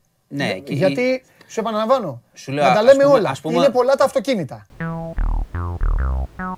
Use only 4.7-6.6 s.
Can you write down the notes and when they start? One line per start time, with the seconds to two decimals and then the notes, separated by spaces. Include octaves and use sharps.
4.80 E3
5.17 D#1
5.54 F2
5.81 D#1
5.99 C2
6.39 F#3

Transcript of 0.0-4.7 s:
Ναι, γιατί σου επαναλαμβάνω. Σου λέω, να τα λέμε όλα. Πούμε, είναι πολλά τα αυτοκίνητα.